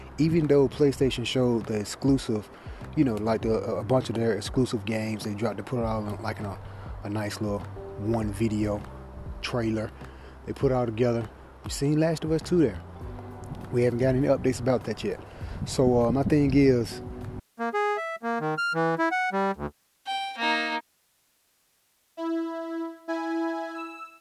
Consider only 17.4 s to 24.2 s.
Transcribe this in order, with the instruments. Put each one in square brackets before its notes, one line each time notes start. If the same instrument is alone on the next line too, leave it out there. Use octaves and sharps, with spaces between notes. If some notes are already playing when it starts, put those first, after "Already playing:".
[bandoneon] A#3
G#4
E5
A#3
D#3
F6
E3
E4
F#5
G3
D2
[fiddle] G5
A#3 D#4
[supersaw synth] E4
E4 G#5
E6